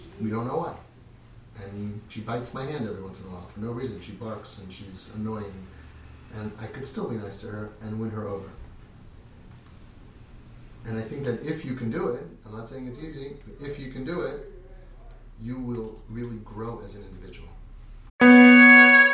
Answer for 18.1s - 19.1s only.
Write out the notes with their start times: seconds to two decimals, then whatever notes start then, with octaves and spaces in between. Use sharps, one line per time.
18.21 B3 C#5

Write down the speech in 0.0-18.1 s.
we don't know why. And she bites my hand every once in a while for no reason. She barks and she's annoying. And I could still be nice to her and win her over. And I think that if you can do it, I'm not saying it's easy, but if you can do it, you will really grow as an individual.